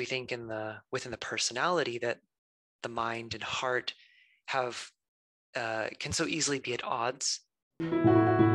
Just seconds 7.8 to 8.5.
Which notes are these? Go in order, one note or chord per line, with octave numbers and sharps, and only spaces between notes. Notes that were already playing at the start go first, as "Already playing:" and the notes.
Already playing: E3
E4
A2 F#4
E4
F#4
A2 E4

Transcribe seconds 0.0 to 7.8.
we think in the within the personality that the mind and heart have uh, can so easily be at odds.